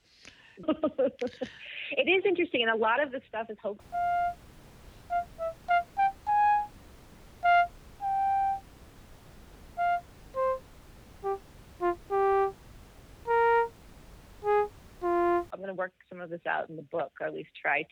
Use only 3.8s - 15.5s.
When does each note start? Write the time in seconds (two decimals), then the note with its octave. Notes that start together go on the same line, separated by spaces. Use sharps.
3.93 F5
5.11 F5
5.40 E5
5.69 F5
5.98 G5
6.28 G#5
7.44 F5
8.03 G5
9.78 F5
10.36 C5
11.24 G4
11.81 F4
12.11 G4
13.28 A#4
14.45 G#4
15.03 F4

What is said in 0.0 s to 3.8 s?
it is interesting, and a lot of the stuff is hope.